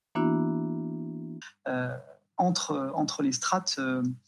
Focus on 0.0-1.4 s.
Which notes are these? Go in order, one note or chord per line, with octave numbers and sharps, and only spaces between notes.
E3 A#3 B3 D4 E4 F#4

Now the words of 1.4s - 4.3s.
euh, entre, entre les strates